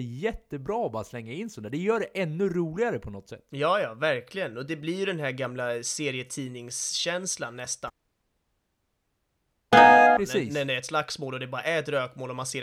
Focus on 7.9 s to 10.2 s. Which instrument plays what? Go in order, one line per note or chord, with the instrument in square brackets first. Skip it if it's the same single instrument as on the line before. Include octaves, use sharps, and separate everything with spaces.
[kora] B3 D#4 [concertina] F5 G#5